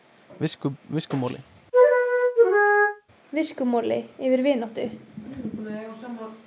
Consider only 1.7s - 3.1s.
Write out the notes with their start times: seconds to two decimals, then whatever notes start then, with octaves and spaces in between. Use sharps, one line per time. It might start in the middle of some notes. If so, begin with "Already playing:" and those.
1.73 B4
1.82 D5
1.89 B4
2.36 A#4
2.43 F#4
2.50 G#4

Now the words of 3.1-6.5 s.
viskumóli yfir vináttu Nei, og sama